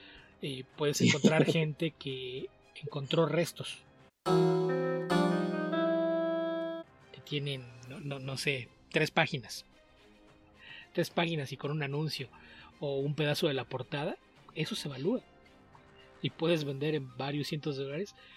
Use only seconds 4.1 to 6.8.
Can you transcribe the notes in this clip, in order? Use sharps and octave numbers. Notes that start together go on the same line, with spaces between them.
E3 F#3 A#3
C4
F3 G3 D4
D#4
D#4
E4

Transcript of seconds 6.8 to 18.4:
que tienen, no, no, sé, tres páginas. Tres páginas y con un anuncio o un pedazo de la portada, eso se evalúa. Y puedes vender en varios cientos de dólares